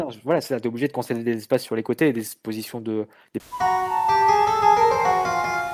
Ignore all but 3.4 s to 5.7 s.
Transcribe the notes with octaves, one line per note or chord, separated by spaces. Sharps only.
B5
F#4 A#5
A5
G4
G#4
A4
G#4
A#4
C5
G5
F#4 G#5
F4
G#5
F4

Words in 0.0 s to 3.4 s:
voilà, c'est T'es obligé de concéder des espaces sur les côtés des positions de, des